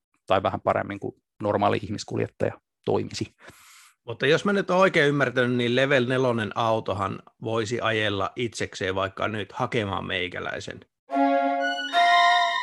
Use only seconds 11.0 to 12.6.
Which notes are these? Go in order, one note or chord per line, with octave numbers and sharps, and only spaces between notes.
C#4 F5
F#6
F5 B5 C6 A#6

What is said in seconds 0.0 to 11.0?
tai vähän paremmin kuin normaali ihmiskuljettaja toimisi. Mutta jos mä nyt olen oikein ymmärtänyt, niin Level 4 autohan voisi ajella itsekseen vaikka nyt hakemaan meikäläisen